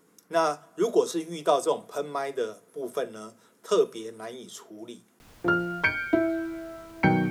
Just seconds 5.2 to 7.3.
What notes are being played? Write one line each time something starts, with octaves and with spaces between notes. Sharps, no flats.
F3 F6
G6 C#7 D7
E4
B2 D#3 F#3 G5 G6 C#7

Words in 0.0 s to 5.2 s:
那如果是遇到这种喷麦的部分呢，特别难以处理，